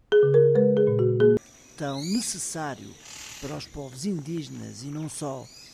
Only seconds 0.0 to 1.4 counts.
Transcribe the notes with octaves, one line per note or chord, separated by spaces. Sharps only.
G#4
C#3
A#4
G#3 B4
G#4
A#2
F#4
A#3 G#4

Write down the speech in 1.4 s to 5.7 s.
tão necessário para os povos indígenas e não só,